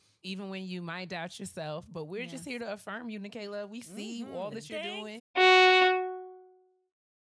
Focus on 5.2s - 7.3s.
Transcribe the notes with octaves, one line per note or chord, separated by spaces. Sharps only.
F#4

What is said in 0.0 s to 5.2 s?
Even when you might doubt yourself, but we're just here to affirm you, Nicaila. We see mm-hmm. all that you're Thank doing.